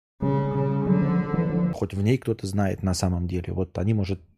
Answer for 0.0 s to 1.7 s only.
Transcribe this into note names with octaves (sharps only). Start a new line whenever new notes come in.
C#3 G3
C#3
D3 F#3
F3
E3
F3